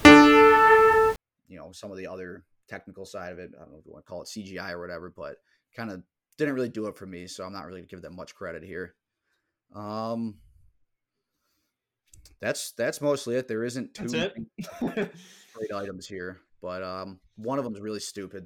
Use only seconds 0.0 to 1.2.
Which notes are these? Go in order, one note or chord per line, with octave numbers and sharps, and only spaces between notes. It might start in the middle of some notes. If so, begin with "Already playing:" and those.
D4 A4